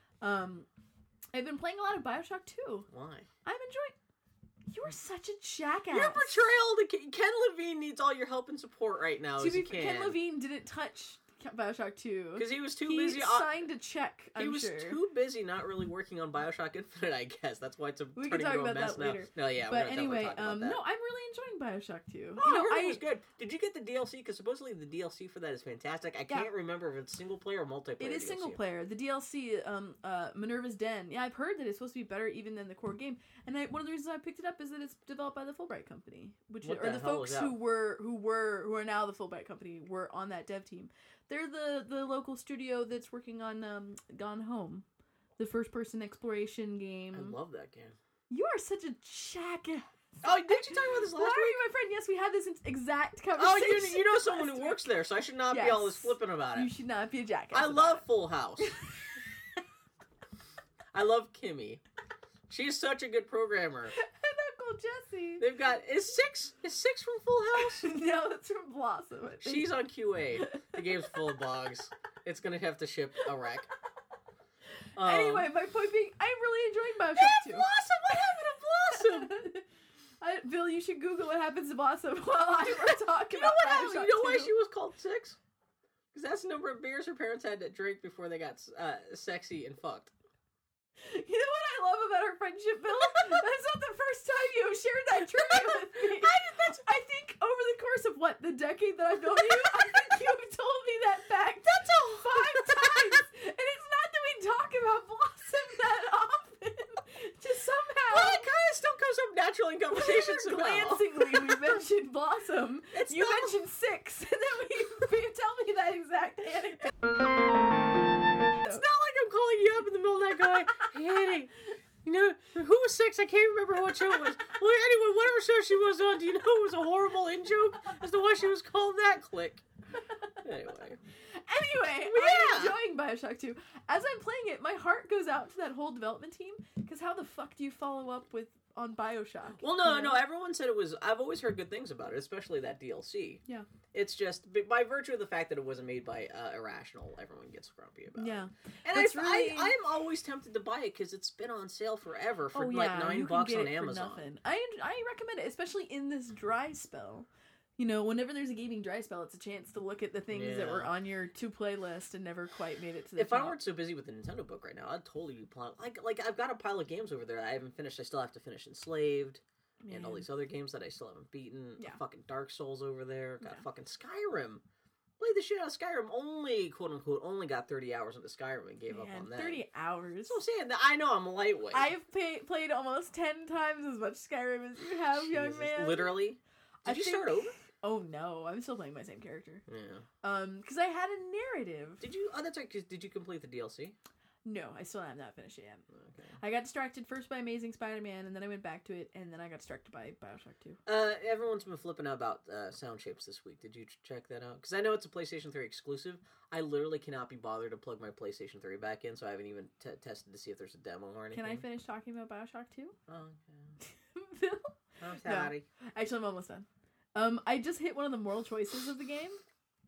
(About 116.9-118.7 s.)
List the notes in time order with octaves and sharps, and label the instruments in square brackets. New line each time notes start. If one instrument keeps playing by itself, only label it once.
[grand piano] A#3 [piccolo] F6
[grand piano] C4
[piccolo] C6
[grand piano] A#3
[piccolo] A#5
[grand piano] A3
[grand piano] D#3 [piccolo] A5
[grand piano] F3
A#3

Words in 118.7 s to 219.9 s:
It's not like I'm calling you up in the middle of the night going, hey, Eddie, you know who, who was six? I can't remember what show it was. Well, anyway, whatever show she was on, do you know it was a horrible in joke as to why she was called that? Click. Anyway, Anyway, Yeah. I'm enjoying Bioshock 2. As I'm playing it, my heart goes out to that whole development team. Because how the fuck do you follow up with on Bioshock? well, no, You know? no. Everyone said it was. I've always heard good things about it, especially that DLC. Yeah. It's just by virtue of the fact that it wasn't made by uh, Irrational, everyone gets grumpy about it. Yeah. And That's I, really- I, am always tempted to buy it because it's been on sale forever for oh, like nine bucks on Amazon. nothing. I, I recommend it, especially in this dry spell. You know, whenever there's a gaming dry spell, it's a chance to look at the things that were on your to play list and never quite made it to the If I weren't so busy with the Nintendo book right now, I'd totally be playing. Like, like I've got a pile of games over there that I haven't finished. I still have to finish Enslaved and all these other games that I still haven't beaten. Yeah. Fucking Dark Souls over there. Got Yeah. fucking Skyrim. Played the shit out of Skyrim. Only quote unquote only got thirty hours into Skyrim and gave up on that. 30 hours. What I'm saying. I know I'm lightweight. I've pay, played almost 10 times as much Skyrim as you have, young man. Literally. Did I you think- start over? Oh no, I'm still playing my same character. Yeah. Um, because I had a narrative. Did you? Oh, that's right. 'cause Did you complete the DLC? No, I still have not finished it yet. Okay. I got distracted first by Amazing Spider-Man, and then I went back to it, and then I got distracted by Bioshock 2. Uh, everyone's been flipping out about uh, sound shapes this week. Did you ch- check that out? Because I know it's a PlayStation 3 exclusive. I literally cannot be bothered to plug my PlayStation 3 back in, so I haven't even t- tested to see if there's a demo or anything. Can I finish talking about Bioshock 2? Oh, okay. Phil? I'm sorry. Actually, I'm almost done. Um, I just hit one of the moral choices of the game.